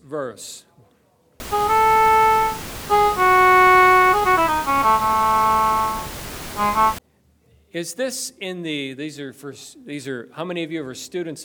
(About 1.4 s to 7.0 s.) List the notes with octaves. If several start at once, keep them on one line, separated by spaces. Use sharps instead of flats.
G#4
A4
G#4
F#4
G#4
F#4
E4
D#4
C#4
A3
A3
G#3
A3